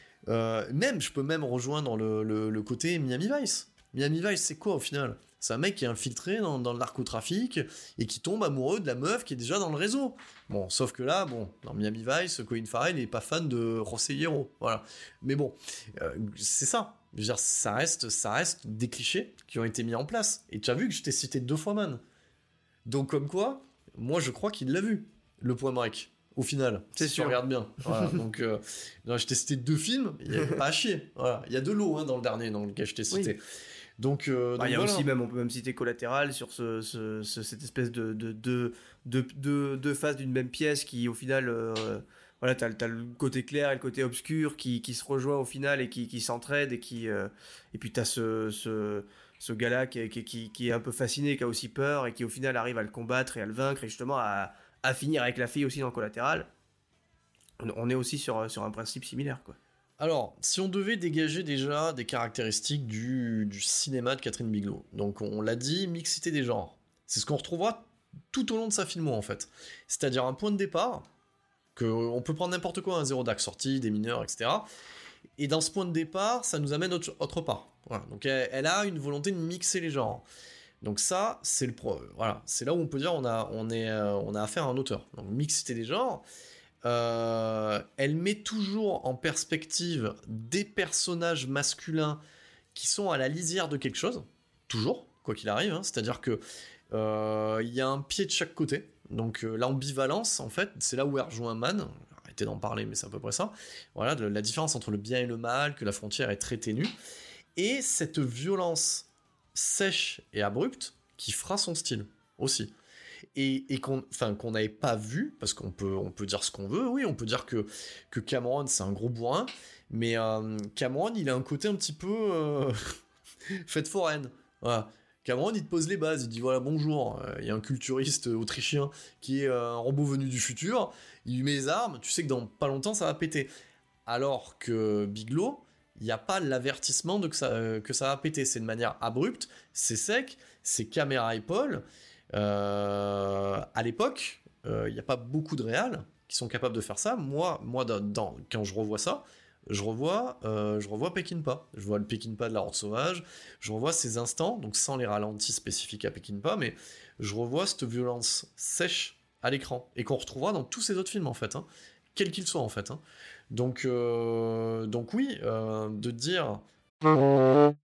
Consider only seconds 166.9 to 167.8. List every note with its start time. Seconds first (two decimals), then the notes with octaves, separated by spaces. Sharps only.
167.04 D#3
167.15 C3
167.20 C#3
167.37 C3
167.54 D3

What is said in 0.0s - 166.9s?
euh, même, je peux même rejoindre le, côté Miami Vice. Miami Vice, c'est quoi au final? C'est un mec qui est infiltré dans, dans, le narcotrafic et qui tombe amoureux de la meuf qui est déjà dans le réseau. Bon, sauf que là, bon, dans Miami Vice, Colin Farrell n'est pas fan de Rossellero, voilà. Mais bon, euh, c'est ça. Je veux dire, ça reste, ça reste des clichés qui ont été mis en place. Et tu as vu que je t'ai cité deux fois Man. Donc comme quoi, moi je crois qu'il l'a vu le point break au final. C'est sûr. Tu regardes bien. donc, euh, je t'ai cité deux films, il n'y a pas à chier. Il y a de l'eau hein, dans le dernier, dans lequel je t'ai cité. Donc, euh, bah, il y a aussi même, on peut même citer collatéral sur ce, cette espèce de de, de, de, de phases d'une même pièce qui, au final, euh, voilà, t'as, as le côté clair et le côté obscur qui, qui se rejoint au final et qui, qui s'entraident et qui, et puis t'as ce, ce, ce gars-là qui, qui, qui, est un peu fasciné, qui a aussi peur et qui, au final, arrive à le combattre et à le vaincre et justement à, à finir avec la fille aussi dans collatéral. On est aussi sur, sur un principe similaire, quoi. Alors, si on devait dégager déjà des caractéristiques du, cinéma de Catherine Bigelow, donc on l'a dit, mixité des genres. C'est ce qu'on retrouvera tout au long de sa filmo en fait. C'est-à-dire un point de départ, que on peut prendre n'importe quoi, un zéro d'axe sorti, des mineurs, etc. Et dans ce point de départ, ça nous amène autre, part. Donc elle, a une volonté de mixer les genres. Donc ça, c'est le pro, voilà, c'est là où on peut dire on a, on est, euh, on a affaire à un auteur. Donc mixité des genres. Euh, elle met toujours en perspective des personnages masculins qui sont à la lisière de quelque chose, toujours, quoi qu'il arrive. Hein. C'est-à-dire que euh, il y a un pied de chaque côté. Donc l'ambivalence, en fait, c'est là où elle rejoint Man. Arrêtez d'en parler, mais c'est à peu près ça. Voilà, la différence entre le bien et le mal, que la frontière est très ténue. Et cette violence sèche et abrupte qui fera son style aussi. et, qu'on enfin qu'on n'avait pas vu parce qu'on peut on peut dire ce qu'on veut oui on peut dire que que Cameron c'est un gros bourrin mais euh, Cameron il a un côté un petit peu euh, fête foraine. Cameron il te pose les bases il dit voilà bonjour euh, il y a un culturiste autrichien qui est un robot venu du futur il lui met les armes tu sais que dans pas longtemps ça va péter. Alors que Biglo il n'y a pas l'avertissement de que ça, que va péter. C'est de manière abrupte, c'est sec, c'est caméra épaule, euh, à l'époque, il euh, n'y a pas beaucoup de réals qui sont capables de faire ça. Moi, moi quand je revois ça, je revois, euh, je revois Pekinpa. Je vois le Pekinpa de la Horde Sauvage, je revois ces instants, donc sans les ralentis spécifiques à Pekinpa, mais je revois cette violence sèche à l'écran, et qu'on retrouvera dans tous ces autres films en fait, hein, quels qu'ils soient en fait. Hein. Donc, donc oui, de dire